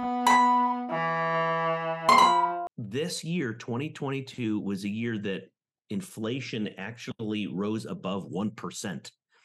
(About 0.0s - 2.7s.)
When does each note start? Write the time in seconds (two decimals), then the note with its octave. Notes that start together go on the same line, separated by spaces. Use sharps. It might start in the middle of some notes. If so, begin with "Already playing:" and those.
Already playing: B3
0.27 B5
0.90 E3
2.09 C6
2.18 F3 B5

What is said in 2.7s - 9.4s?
This year, 2022, was a year that inflation actually rose above 1%.